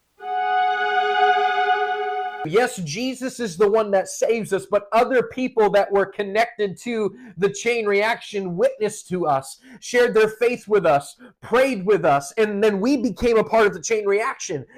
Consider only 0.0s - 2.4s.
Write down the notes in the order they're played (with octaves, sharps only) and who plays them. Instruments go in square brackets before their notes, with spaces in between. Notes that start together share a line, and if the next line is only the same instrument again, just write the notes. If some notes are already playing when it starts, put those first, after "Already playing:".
[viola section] G#4 F#5